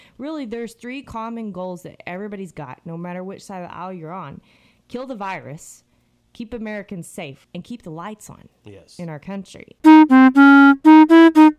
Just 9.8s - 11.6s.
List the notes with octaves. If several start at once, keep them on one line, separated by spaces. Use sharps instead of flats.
D#4
C4
C#4
D#4
E4
D#4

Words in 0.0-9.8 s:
really there's three common goals that everybody's got, no matter which side of the aisle you're on kill the virus keep Americans safe and keep the lights on yes. in our country.